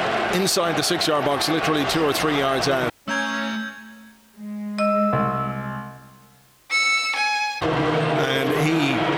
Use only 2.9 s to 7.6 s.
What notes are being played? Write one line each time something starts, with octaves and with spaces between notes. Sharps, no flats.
A3 C#4 A#5 E6 G6 G#6
G#3
D#5 E6
C2
E6 C#7
G#5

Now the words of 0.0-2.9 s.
inside the six yard box, literally two or three yards out.